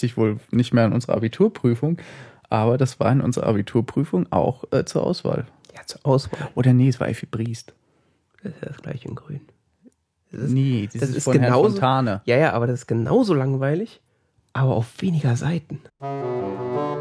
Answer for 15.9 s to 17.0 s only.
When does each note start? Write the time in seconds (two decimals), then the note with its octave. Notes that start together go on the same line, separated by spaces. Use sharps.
16.02 C#3
16.20 B2
16.39 G2
16.56 B2
16.75 D3